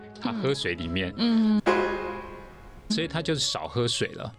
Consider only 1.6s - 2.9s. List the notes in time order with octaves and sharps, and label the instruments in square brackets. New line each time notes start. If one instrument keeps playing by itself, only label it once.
[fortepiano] G3 G#3 F4 F#4 G#4 C5